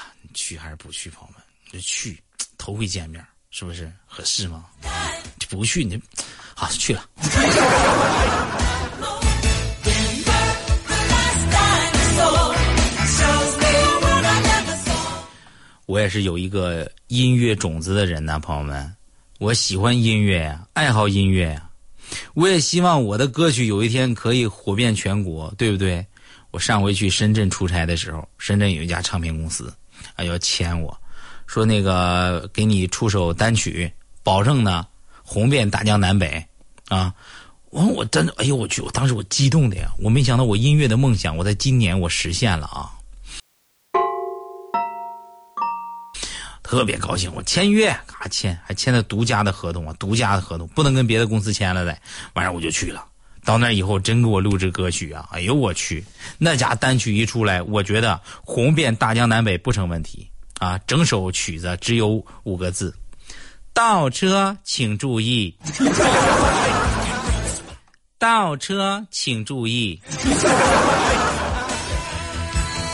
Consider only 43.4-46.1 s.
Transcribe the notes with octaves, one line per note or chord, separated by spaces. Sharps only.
F#4 G4 A4 F5 G#5 C6
F5 A#5 E6
A#5 D6